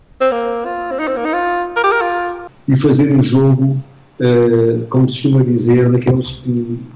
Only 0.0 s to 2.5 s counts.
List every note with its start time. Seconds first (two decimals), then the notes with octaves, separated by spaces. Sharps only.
0.21 C4
0.32 A#3
0.65 F4
0.91 C4
0.99 D#4
1.07 C4
1.16 A#3
1.25 D#4
1.33 F4
1.76 A#4
1.83 G4
1.92 A#4
2.01 F4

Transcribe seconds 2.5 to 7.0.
e fazer um jogo, uh, como se costuma dizer, daqueles que